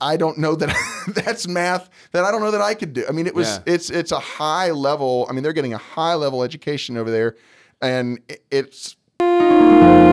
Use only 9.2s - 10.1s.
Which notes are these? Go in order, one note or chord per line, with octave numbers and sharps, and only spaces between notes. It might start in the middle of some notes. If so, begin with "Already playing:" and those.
Already playing: F4
D#4
C#4
A#3
G#3
F2 F3